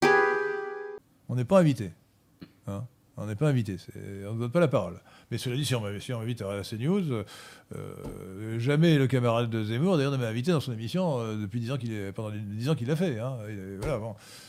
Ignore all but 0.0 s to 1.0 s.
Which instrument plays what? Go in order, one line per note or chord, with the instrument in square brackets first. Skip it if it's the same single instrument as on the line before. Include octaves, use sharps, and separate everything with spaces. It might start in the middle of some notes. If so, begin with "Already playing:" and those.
[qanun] G4 G#4 B4